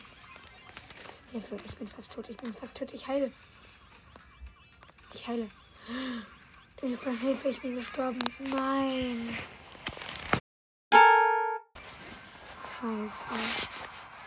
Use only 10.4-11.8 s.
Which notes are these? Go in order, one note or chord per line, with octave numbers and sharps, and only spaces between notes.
A4 A#4 G#5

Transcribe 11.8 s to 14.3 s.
Scheiße.